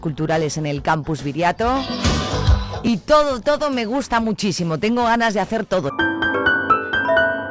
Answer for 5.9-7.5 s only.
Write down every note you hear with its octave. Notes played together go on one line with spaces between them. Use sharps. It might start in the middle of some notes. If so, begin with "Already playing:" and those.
Already playing: D6
E4 G6
G6
G4 B4 D5
F#6
A4 E6
G6
E5 B5
F#6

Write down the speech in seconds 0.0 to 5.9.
culturales en el campus Viriato. Y todo, todo me gusta muchísimo. Tengo ganas de hacer todo